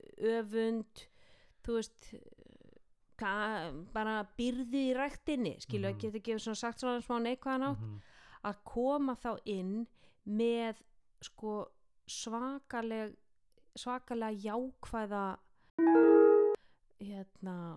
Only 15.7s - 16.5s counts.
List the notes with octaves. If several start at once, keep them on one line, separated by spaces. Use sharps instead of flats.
E4
G#5
A#4
G#4